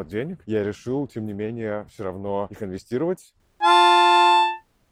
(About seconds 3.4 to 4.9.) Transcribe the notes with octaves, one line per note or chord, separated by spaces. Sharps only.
F4 A5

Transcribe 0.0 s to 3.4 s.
денег, я решил, тем не менее, все равно их инвестировать.